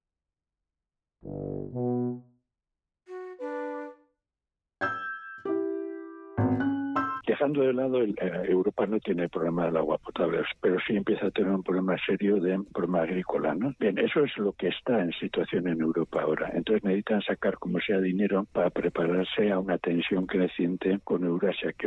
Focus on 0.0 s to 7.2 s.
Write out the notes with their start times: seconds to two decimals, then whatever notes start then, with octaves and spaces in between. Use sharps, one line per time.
1.23 G1
1.73 B2
3.08 F#4
3.40 D4 B4
4.81 E6 G6 G#6
5.45 E4 G4
6.38 G#1 B3
6.60 C#4 F#6
6.96 C6 E6 G6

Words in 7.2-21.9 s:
Dejando de lado, el, eh, Europa no tiene el problema del agua potable, pero sí empieza a tener un problema serio de problema agrícola, ¿no? Bien, eso es lo que está en situación en Europa ahora. Entonces necesitan sacar como sea dinero para prepararse a una tensión creciente con Eurasia que